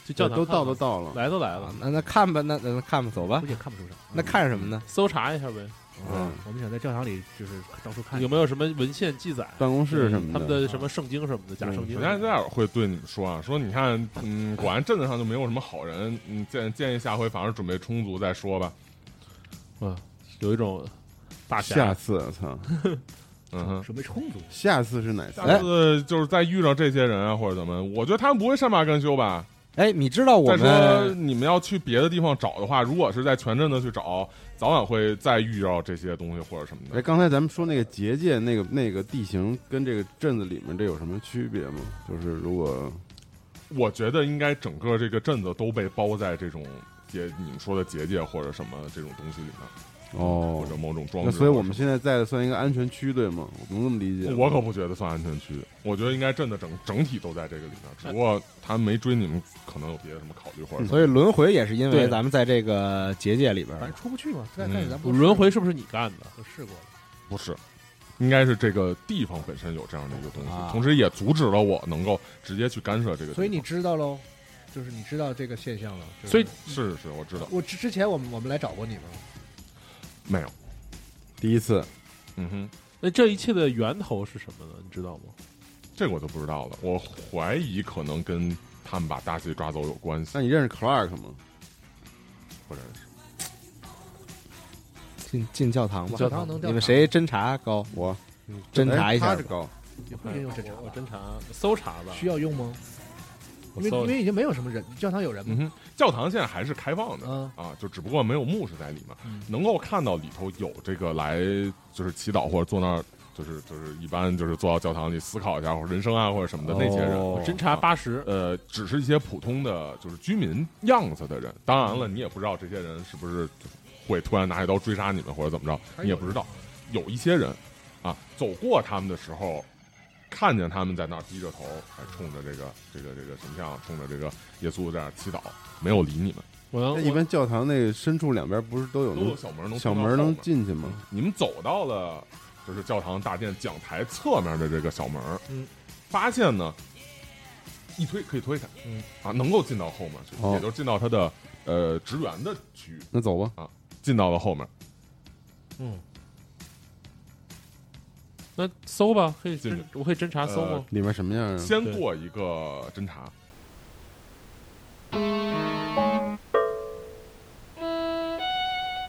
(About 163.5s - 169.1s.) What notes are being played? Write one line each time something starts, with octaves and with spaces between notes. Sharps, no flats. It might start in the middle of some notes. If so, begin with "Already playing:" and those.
G#3 A3 E5
D#3
G#3 C#5 G#5
A4 B4 C#5 E5 C6 D6
E4
F#5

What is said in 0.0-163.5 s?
就教堂都到都到了，来都来了啊，，那那看吧，那那那看吧，走吧估。计也看不出啥。那看什么呢？搜查一下呗，嗯，我们想在教堂里就是到处看有没有什么文献记载？办公室什么的他们的什么圣经什么的，假圣经首。先这样会对你们说啊，说你看，嗯，果然镇子上就没有什么好人，嗯，建建议下回反正准备充足再说吧。嗯有一种大下侠，次，操，嗯哼，准备充足。下次是哪次？下次就是再遇到这些人啊或者怎么，我觉得他们不会善罢甘休吧。哎，你知道我再说们你们要去别的地方找的话，如果是在全镇的去找，早晚会再遇到这些东西或者什么哎，的。刚才咱们说那个结界，那个那个地形跟这个镇子里面这有什么区别吗？就是如果我觉得应该整个这个镇子都被包在这种结你们说的结界或者什么这种东西里面，哦或者某种装置。那所以我们现在在的算一个安全区，对吗？我能这么理解？我可不觉得算安全区，我觉得应该镇的整整体都在这个里面，只不过他没追你们，可能有别的什么考虑或者。所以轮回也是因为对咱们在这个结界里边反正出不去嘛。再嗯再咱不轮回是不是你干的？我试过了。不是，应该是这个地方本身有这样的一个东西，啊同时也阻止了我能够直接去干涉这个。所以你知道喽，就是你知道这个现象了。就是所以是是，我知道我之之前我们我们来找过你吗？没有。第一次嗯哼，那这一切的源头是什么呢？你知道吗？这个我就不知道了。我怀疑可能跟他们把大西抓走有关系，那你认识 Clark 吗？不认识。进进教堂吧。教堂能调查你们谁侦查高？我侦查一下。高，也不一定用侦查我侦查搜查吧，需要用吗？因为因为已经没有什么人，教堂有人吗？嗯哼，教堂现在还是开放的。嗯啊，就只不过没有牧师在里面，嗯能够看到里头有这个来就是祈祷或者坐那儿，就是就是一般就是坐到教堂里思考一下或者人生啊或者什么的那些人，哦侦查八十，呃，只是一些普通的就是居民样子的人。当然了，你也不知道这些人是不是会突然拿一刀追杀你们或者怎么着，你也不知道。有一些人啊，走过他们的时候，看见他们在那儿低着头，还冲着这个这个这个神像，冲着这个耶稣在那儿祈祷，没有理你们。我一般教堂那深处两边不是都有都有小门能小门能进去吗？你们走到了就是教堂大殿讲台侧面的这个小门，嗯，发现呢，一推可以推开，嗯。啊，能够进到后面去，哦。也就是进到他的呃职员的区域，那走吧。啊。进到了后面，嗯，那搜吧，可以侦，我可以侦查搜吗？里面什么样啊？先过一个侦查。